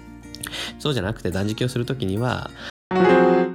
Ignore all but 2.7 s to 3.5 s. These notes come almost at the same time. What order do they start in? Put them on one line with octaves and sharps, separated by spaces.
F#3 F#4 F3 G#4 C4